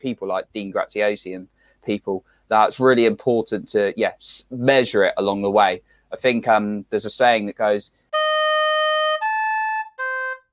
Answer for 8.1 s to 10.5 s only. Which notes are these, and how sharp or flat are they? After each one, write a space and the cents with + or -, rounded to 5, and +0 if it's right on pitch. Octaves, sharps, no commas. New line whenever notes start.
D#5 -15
A5 -15
C5 -10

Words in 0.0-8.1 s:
people like Dean Graziosi and people That's really important to yes measure it along the way. I think um, there's a saying that goes,